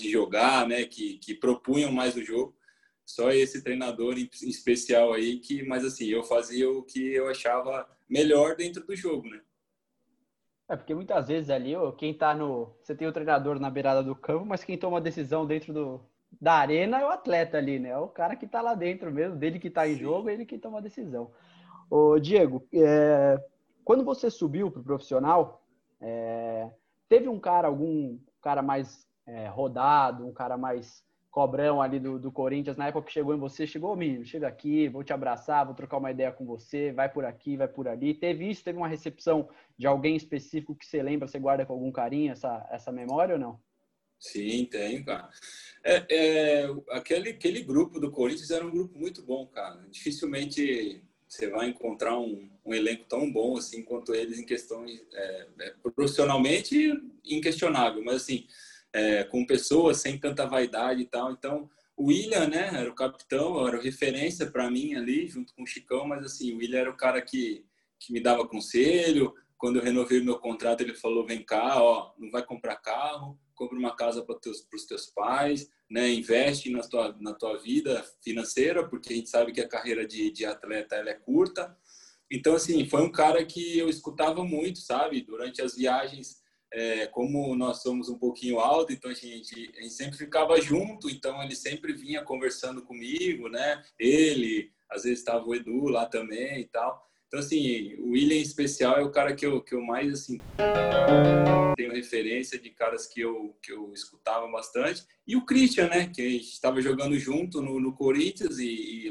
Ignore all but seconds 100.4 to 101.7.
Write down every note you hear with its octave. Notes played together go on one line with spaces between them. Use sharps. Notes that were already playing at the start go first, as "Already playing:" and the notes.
G#3 G#4
F3 F4
C#3 C#4
D3 D4
F3 F4
F#3 F#4